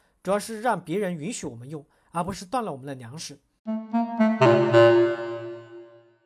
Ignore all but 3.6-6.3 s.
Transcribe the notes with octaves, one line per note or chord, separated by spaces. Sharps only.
A3
A#3
A3
C3
A#2
A#2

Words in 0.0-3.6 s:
主要是让别人允许我们用，而不是断了我们的粮食。